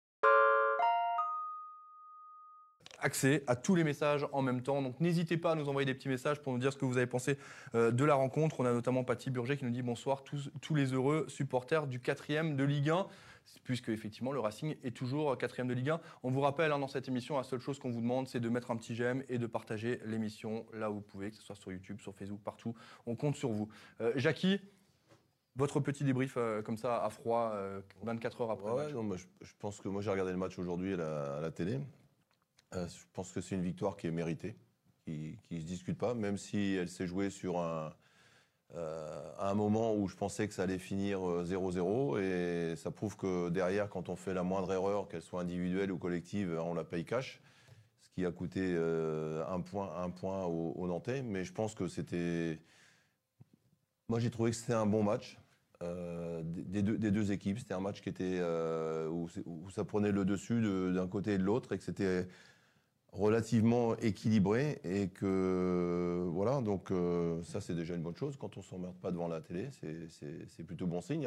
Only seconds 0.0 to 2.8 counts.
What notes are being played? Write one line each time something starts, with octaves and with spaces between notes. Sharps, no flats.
A4 C#5 C6 D6 F6 F#6
F5 A#5
D#6